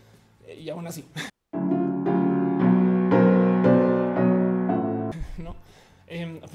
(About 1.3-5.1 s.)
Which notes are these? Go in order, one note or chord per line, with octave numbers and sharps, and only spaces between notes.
D2 C#3 F#3 E4
F4
D2 C#3 F#3 F4 G4
B1 B2 F#3
B1 B2 F#3 A#4 C5
B1 B2 F#3 C5 D5
B1 B2 F#3 C#5 D#5
A1 A2 F3 E5 F#5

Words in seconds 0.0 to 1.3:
Eh, y aún así,